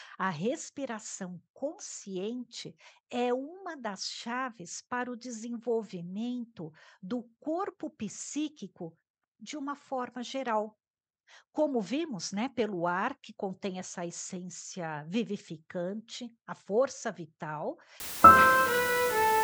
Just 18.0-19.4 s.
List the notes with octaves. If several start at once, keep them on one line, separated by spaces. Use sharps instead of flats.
C5 E6
B4
A4